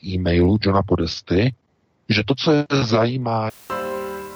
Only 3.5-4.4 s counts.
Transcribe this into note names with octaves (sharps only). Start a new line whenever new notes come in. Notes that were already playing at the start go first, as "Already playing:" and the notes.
D#2 G3 C5 B5 C6 E6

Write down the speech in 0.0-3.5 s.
e-mailů Johna Podesty, že to, co je zajímá,